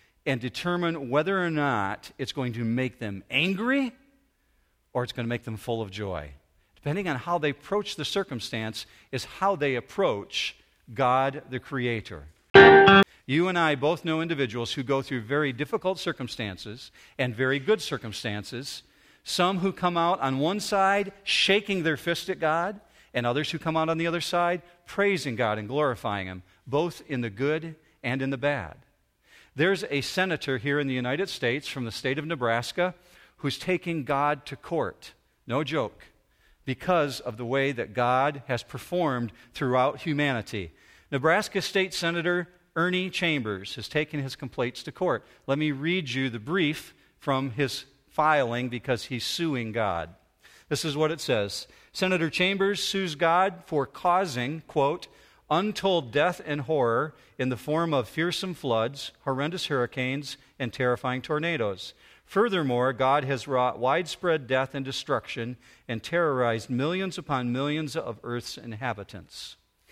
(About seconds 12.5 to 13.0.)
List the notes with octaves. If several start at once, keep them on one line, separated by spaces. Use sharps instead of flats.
E3 A#3 D4 G4
G3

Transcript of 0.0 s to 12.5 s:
and determine whether or not it's going to make them angry or it's going to make them full of joy. Depending on how they approach the circumstance, is how they approach God the Creator.